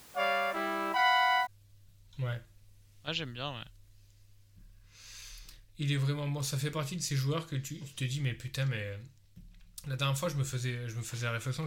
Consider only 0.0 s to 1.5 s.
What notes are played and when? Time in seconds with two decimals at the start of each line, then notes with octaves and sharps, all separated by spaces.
0.15 G3 C#5 D5 F5
0.54 G3 E4
0.94 F5 F#5 B5